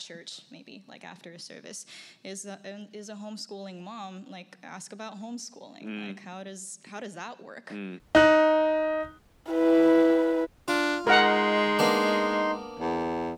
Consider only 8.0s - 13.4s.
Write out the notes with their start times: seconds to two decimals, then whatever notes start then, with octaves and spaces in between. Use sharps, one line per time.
8.15 D#4 F#6
9.52 E4 B4
10.68 D4 F4
11.07 G#3 D#4 A#4 F#5 C6
11.79 A#3 B3 D4
12.80 E2